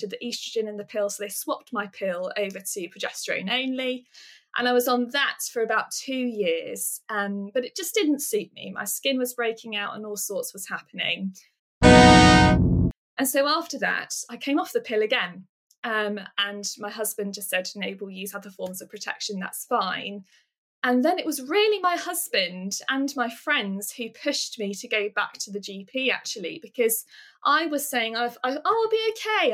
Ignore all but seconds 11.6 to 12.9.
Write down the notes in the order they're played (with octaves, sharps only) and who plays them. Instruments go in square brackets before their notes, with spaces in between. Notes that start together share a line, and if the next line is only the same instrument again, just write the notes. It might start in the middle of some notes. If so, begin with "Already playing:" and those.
[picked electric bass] F#1 B1 F2 [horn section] B3 D#4